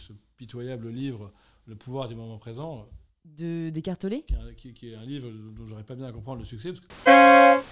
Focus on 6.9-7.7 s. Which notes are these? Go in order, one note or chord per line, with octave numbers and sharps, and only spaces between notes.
C#4 C5 F5